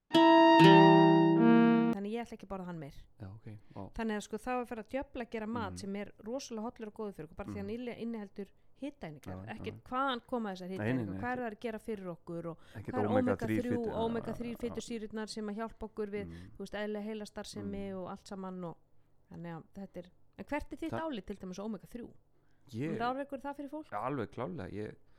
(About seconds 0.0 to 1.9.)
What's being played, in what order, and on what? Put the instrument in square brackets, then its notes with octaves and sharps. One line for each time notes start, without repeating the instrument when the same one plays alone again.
[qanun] E4 [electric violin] A#5
[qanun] E3 G3
[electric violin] A#3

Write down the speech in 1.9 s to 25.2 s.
þannig ég ætla ekki að borða hann meir já, ok Vá. þannig að sko þá er fyrir að djöfla að gera mat Mm. sem er rosalega hollur og góður fyrir okkur bara því hann inne- inniheldur hittæningar já. hvaðan koma þessar hittæningar hvað er það að gera fyrir okkur og ekkert hvað er omega omega 3 3, fitu- omega já, 3 já, fytusýrurnar sem að hjálpa okkur við mm. þú veist, eðlega heilastarfsemi Mm. og allt saman og þannig að þetta er en hvert er þitt Það- álið til dæmis á omega 3? ég, Ráðreikur það fyrir fólk? alveg klálega ég,